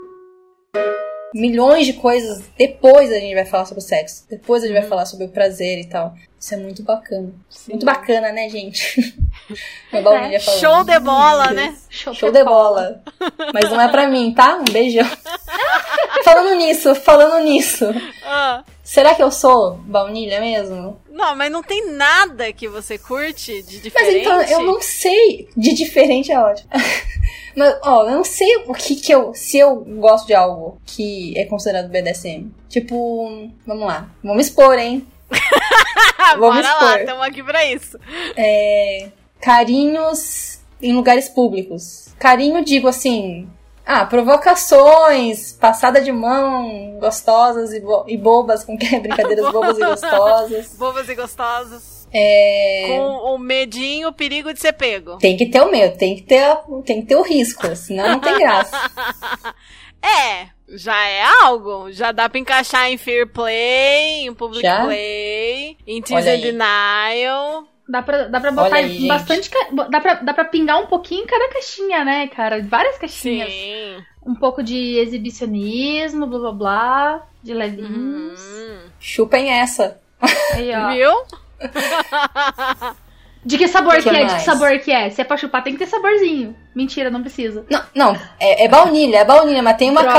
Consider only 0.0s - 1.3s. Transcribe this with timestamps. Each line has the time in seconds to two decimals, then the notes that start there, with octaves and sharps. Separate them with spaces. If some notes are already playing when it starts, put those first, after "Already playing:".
Already playing: F#4
0.74 G#4 B4 D#5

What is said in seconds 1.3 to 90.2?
milhões de coisas. Depois a gente vai falar sobre o sexo. Depois a gente Uhum. vai falar sobre o prazer e tal. Isso é muito bacana. Muito bacana, né, gente? É, Show de bola, né? Show, Show de bola. Mas não é pra mim, tá? Um beijão. falando nisso, falando nisso. Ah. Será que eu sou baunilha mesmo? Não, mas não tem nada que você curte de Mas diferente. então, eu não sei. De diferente é ótimo. Mas, ó, eu não sei o que que eu. Se eu gosto de algo que é considerado BDSM. Tipo, vamos lá. Vamos expor, hein? Vamos Bora lá, expor. estamos aqui pra isso. É. carinhos em lugares públicos. Carinho, digo assim. Ah, provocações, passada de mão, gostosas e, bo- e bobas, com que brincadeiras bobas e gostosas. Bobas e gostosas. É, Com o medinho, o perigo de ser pego. Tem que ter o medo, tem que ter, tem que ter o risco, senão não tem graça. É, já é algo. Já dá pra encaixar em Fear Play, em Public Já? Play, em aí. Denial. Dá pra, dá pra botar aí, bastante. ca- Dá pra, dá pra pingar um pouquinho em cada caixinha, né, cara? Várias caixinhas. Sim. Um pouco de exibicionismo, blá blá blá. De levinhos. Hum. Chupem essa. Aí, ó. Viu? De que sabor Que que, é? De que sabor que é? Se é pra chupar, tem que ter saborzinho. Mentira, não precisa. Não, não é, é baunilha, é baunilha, mas tem uma Droga.